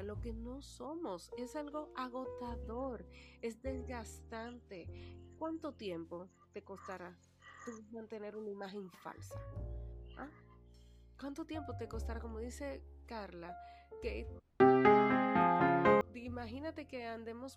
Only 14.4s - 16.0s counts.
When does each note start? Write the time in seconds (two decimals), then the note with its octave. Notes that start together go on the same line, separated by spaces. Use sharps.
14.60 C3 G4
14.85 G#3 G#4
15.10 C4
15.35 F3
15.60 C#3 F4
15.85 G#3 C5